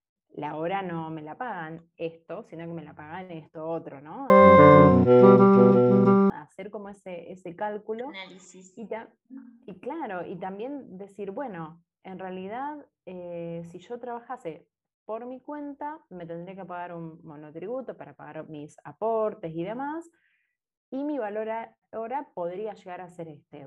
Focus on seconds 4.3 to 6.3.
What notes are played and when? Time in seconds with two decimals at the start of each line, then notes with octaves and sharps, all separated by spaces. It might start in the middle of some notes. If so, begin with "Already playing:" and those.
Already playing: G3 C5
4.39 F#2
4.55 D3
4.72 F#2
4.89 B2
5.05 B2
5.22 G3
5.39 G3
5.56 B2
5.73 B2
5.89 G3
6.06 G3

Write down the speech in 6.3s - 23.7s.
Hacer como ese, ese cálculo. Análisis. Y, y, claro, y también decir, bueno, en realidad, eh, si yo trabajase por mi cuenta, me tendría que pagar un monotributo para pagar mis aportes y demás, y mi valor ahora podría llegar a ser este.